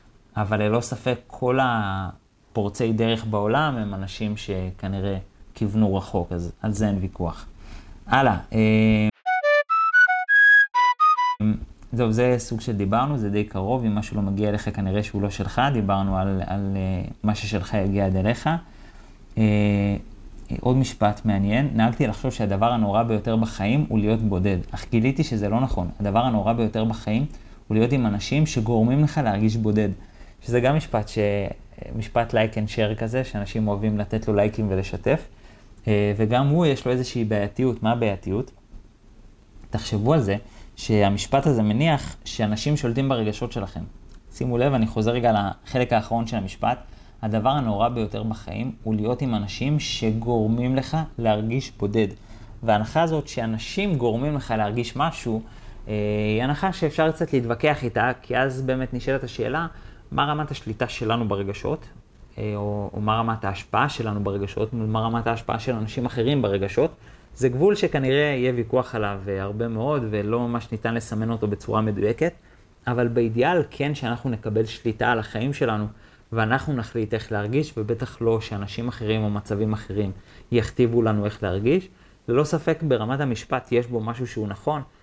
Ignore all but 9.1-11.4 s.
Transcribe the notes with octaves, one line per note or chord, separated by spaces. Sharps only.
F#5
D5
E6
F#6
F#5
G#6
B5
D#6
B5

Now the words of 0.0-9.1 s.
אבל ללא ספק כל הפורצי דרך בעולם הם אנשים שכנראה כיוונו רחוק, אז על זה אין ויכוח. הלאה, אמ,